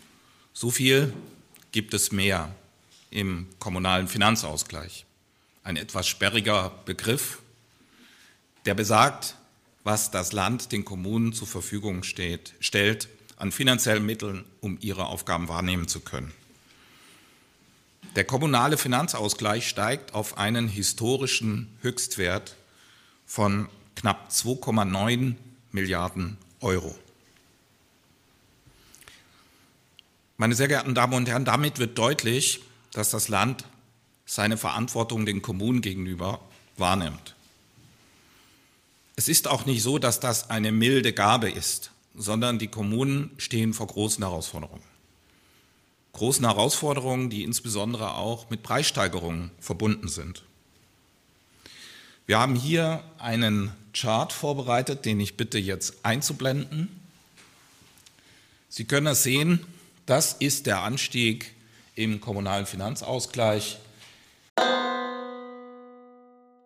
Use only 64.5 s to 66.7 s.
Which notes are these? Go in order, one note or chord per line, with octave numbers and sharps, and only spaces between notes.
B3 C5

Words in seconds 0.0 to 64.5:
So viel gibt es mehr im kommunalen Finanzausgleich. Ein etwas sperriger Begriff, der besagt, was das Land den Kommunen zur Verfügung steht, stellt, an finanziellen Mitteln, um ihre Aufgaben wahrnehmen zu können. Der kommunale Finanzausgleich steigt auf einen historischen Höchstwert von knapp 2,9 Milliarden Euro. Meine sehr geehrten Damen und Herren, damit wird deutlich, dass das Land seine Verantwortung den Kommunen gegenüber wahrnimmt. Es ist auch nicht so, dass das eine milde Gabe ist sondern die Kommunen stehen vor großen Herausforderungen. Großen Herausforderungen, die insbesondere auch mit Preissteigerungen verbunden sind. Wir haben hier einen Chart vorbereitet, den ich bitte jetzt einzublenden. Sie können das sehen, das ist der Anstieg im kommunalen Finanzausgleich.